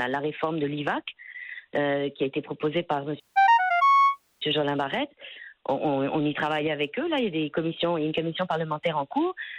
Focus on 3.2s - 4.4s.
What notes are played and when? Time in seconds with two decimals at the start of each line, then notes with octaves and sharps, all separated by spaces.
3.37 G5
3.48 A#5
3.59 F#5
3.70 F5
3.81 C#6